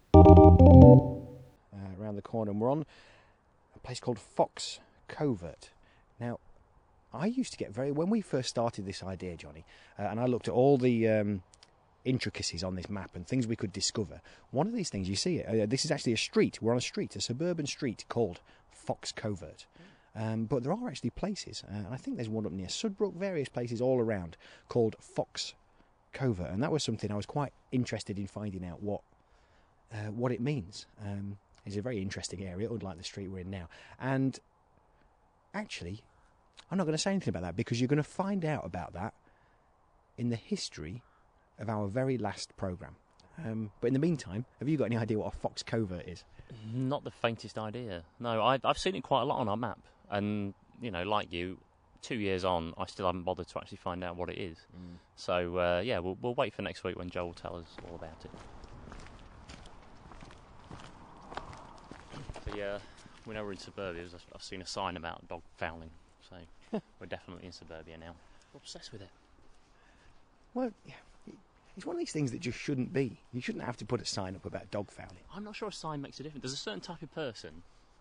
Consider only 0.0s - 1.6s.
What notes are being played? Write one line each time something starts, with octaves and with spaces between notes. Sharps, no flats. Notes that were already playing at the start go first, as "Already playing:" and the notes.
F2 D#4 G4
D#4 G4
F2
D#4 G4
F2
F2 C4
D4
C3 C4
B3 D4